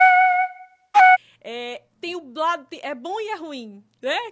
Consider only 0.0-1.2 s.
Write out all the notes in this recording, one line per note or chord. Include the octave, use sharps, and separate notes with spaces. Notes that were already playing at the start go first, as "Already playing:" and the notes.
Already playing: F#5
G#5
F#5